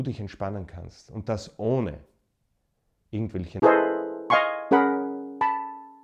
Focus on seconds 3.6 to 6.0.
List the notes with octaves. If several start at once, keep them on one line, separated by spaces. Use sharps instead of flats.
E4 G#4 A4 B4 C5 D#5
D#5 F5 G#5 C6 C#6
C#4 G#4 A#4 F#5 B5
A5 B5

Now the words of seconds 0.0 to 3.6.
dich entspannen kannst und das ohne irgendwelche